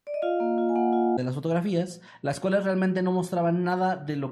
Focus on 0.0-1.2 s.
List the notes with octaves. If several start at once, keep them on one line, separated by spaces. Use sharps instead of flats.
D5
D#5
F4 F5
A#3
F4
G#5
A#3 F#5
F4